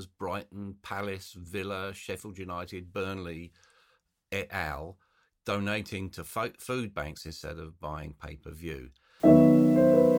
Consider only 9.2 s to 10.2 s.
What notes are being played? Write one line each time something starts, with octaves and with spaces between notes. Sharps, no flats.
D#3 F#3 B3 E5
C5
B4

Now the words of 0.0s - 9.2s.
Brighton, Palace, Villa, Sheffield United, Burnley, et al. donating to food banks instead of buying pay per view.